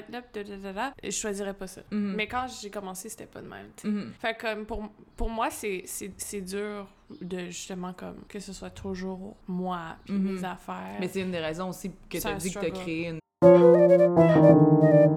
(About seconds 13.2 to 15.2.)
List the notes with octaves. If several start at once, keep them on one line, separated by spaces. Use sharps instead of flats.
F3 C#5
B4
D#5
D5
C#5
D5
E3 E5
D#5
D#3
D5
D#3
D3
D#5
D5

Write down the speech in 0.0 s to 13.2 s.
être là puis da, da, da, da, je choisirais pas ça. Mhm. Mais quand j'ai commencé, c'était pas de même. Mhm. Fait que comme pour, pour moi, c'est dur de justement comme que ce soit toujours moi puis Mhm. mes affaires. mais c'est une des raisons aussi que tu as dit que tu as créé une